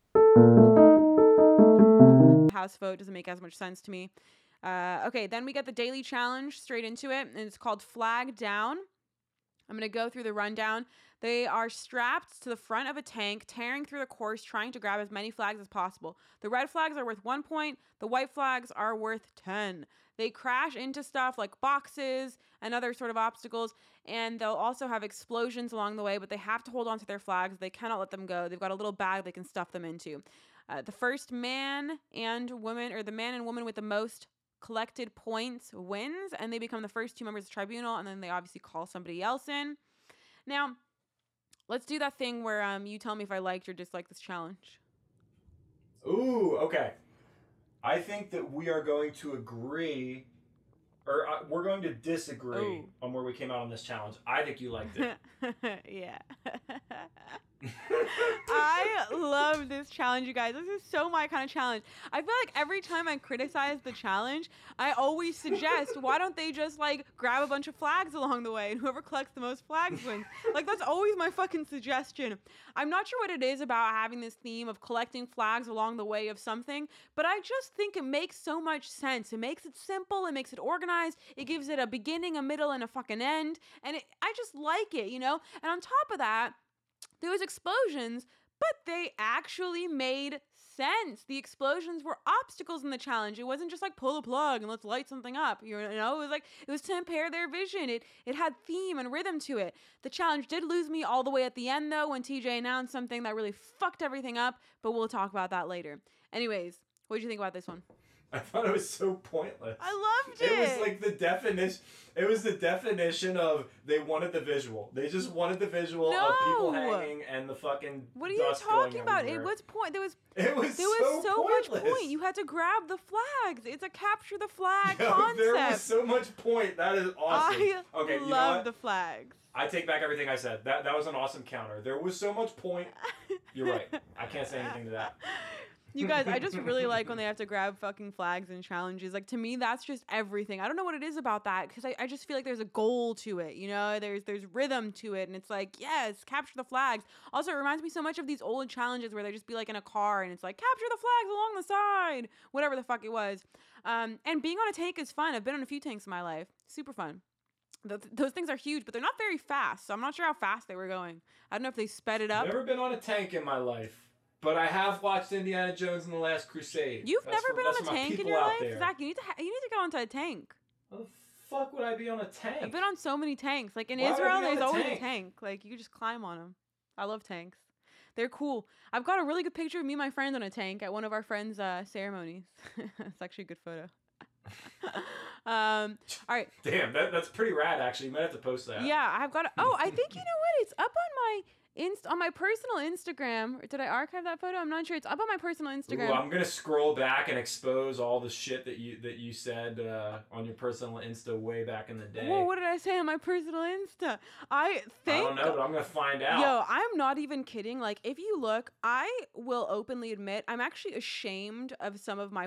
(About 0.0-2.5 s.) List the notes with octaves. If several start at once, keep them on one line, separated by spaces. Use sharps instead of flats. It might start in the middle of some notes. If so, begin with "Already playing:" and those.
A4
A#2
A3
D#4
D#4
A4
D#4
A3
A3
C3
D#3